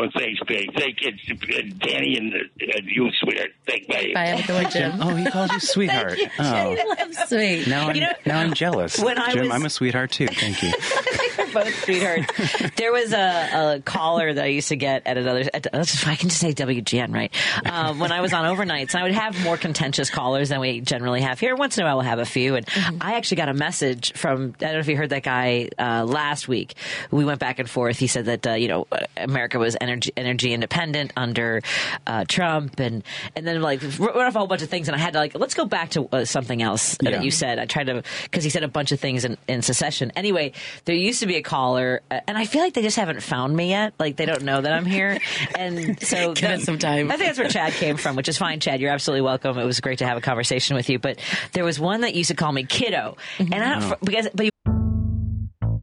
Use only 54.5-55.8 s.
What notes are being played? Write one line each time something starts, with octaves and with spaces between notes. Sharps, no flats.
G#1 E2 A3
A1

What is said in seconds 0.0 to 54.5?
And thanks, Peg. Thank you, and Danny and, uh, and you, sweetheart. Thank you. Bye, have a good one, Jim. Oh, he calls you sweetheart. Oh, Sweet. now I'm You know, now I'm jealous. when I Jim, was- I'm a sweetheart too. Thank you. We're both sweethearts. there was a, a caller that I used to get at another. At, I can just say WGN, right? Um, when I was on overnights, I would have more contentious callers than we generally have here. Once in a while, we'll have a few. And I actually got a message from. I don't know if you heard that guy uh, last week. We went back and forth. He said that uh, you know America was energy energy independent under uh, Trump, and and then like wrote off a whole bunch of things. And I had to like let's go back to uh, something else Yeah. that you said. I tried to because he said a bunch of things in, in secession. Anyway, there used to be a caller, uh, and I feel like they just haven't found me yet. Like they don't know that I'm here, and so Give it some time. I think that's where Chad came from, which is fine. Chad, you're absolutely welcome. It was great to have a conversation with you. But there was one that used to call me kiddo, and I don't because but he